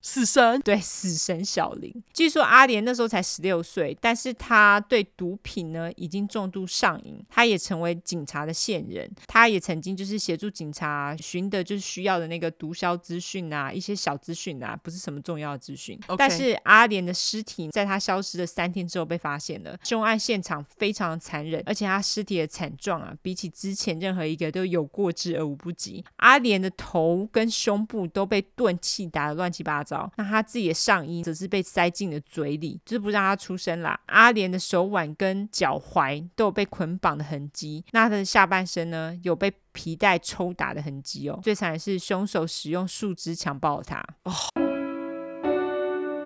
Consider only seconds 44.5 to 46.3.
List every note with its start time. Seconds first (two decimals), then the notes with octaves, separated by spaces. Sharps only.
44.56 C#4 E4
45.43 D4 F#4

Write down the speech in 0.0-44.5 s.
死神，对，死神小林。据说阿莲那时候才十六岁，但是他对毒品呢已经重度上瘾，他也成为警察的线人，他也曾经就是协助警察寻得就是需要的那个毒枭资讯啊，一些小资讯啊，不是什么重要的资讯。但是阿莲的尸体在他消失的三天之后被发现了，凶案现场非常残忍，而且他尸体的惨状啊，比起之前任何一个都有过之而无不及。阿莲的头跟胸部都被钝器打得乱七八糟，那他自己的上衣则是被塞进了嘴里，就是不让他出声阿莲的手腕跟脚踝都有被捆绑的痕迹，那她的下半身呢，有被皮带抽打的痕迹哦，最惨的是凶手使用树枝强暴了他哦，